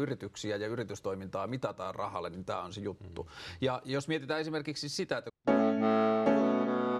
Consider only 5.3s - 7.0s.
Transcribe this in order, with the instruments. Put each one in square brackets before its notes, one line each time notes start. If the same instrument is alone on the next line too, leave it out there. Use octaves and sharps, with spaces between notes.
[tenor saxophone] B2 [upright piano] A3 C#4
[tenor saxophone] A2
A2
[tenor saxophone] B2 [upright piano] A3 C#4
[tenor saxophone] C#3
B2
B2